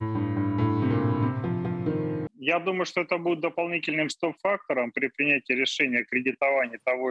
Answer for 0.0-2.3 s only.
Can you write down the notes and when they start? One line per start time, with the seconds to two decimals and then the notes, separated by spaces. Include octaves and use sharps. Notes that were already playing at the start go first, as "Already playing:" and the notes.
Already playing: A2
0.15 G2
0.36 G2
0.58 A2
0.82 C3
0.90 A#2
1.22 C3
1.44 F3
1.65 F3
1.86 D#3